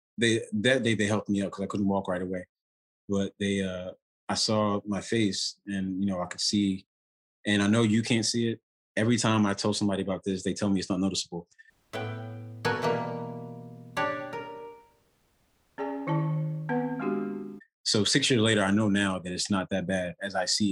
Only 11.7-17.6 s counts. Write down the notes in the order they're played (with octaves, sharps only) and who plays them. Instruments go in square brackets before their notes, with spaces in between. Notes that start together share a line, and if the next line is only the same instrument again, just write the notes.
[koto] A2 B3 G5
A#2 B3 F#4 A4 A#4 G#5
B2 E3 G3 A#3
D4 G4 C#5 D5
A#4
[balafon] C#4 G#4 D5 G#5
D#3 E4 D5 A5
B3 C4 B4 F#5
G#3 B3 D4 F#4 G4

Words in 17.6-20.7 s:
So six years later, I know now that it's not that bad as I see